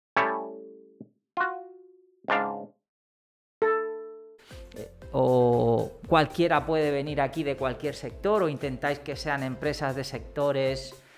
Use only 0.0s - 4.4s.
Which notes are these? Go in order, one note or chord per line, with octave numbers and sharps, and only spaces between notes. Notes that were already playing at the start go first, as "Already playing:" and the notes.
G3 A3 C#4 E4 A4 C#5
F4 F#4
C#2 G#2 D4 F5
A4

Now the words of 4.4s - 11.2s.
Eh, o cualquiera puede venir aquí de cualquier sector o intentáis que sean empresas de sectores